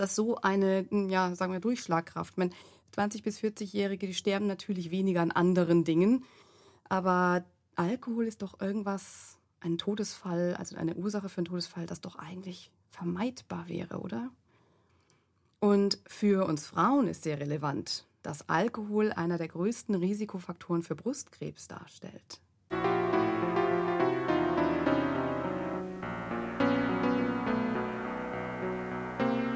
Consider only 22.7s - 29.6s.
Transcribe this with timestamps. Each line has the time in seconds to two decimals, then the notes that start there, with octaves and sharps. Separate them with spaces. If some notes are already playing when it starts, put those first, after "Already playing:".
Already playing: A#1 F3 E4 F#4
22.84 A#1 F4 G4
23.13 A2 E4 F#4
23.42 F3
23.56 F4 G4
23.71 F3
23.88 F4
24.00 C3 E4 F#4
24.28 E2 D#4 F4
24.57 E2 D4 E4
24.86 C3 C#4 D#4
25.15 C3
25.44 F#3
25.73 F#3
26.02 A#1
26.31 A#2
26.60 A#1 B3 C#4
26.89 F#3
27.03 B3 C#4
27.18 A#2
27.46 B1 A3 B3
27.75 B2
28.04 B1
28.33 B1
28.62 F#3
28.91 B1
29.20 C3 A#3 C4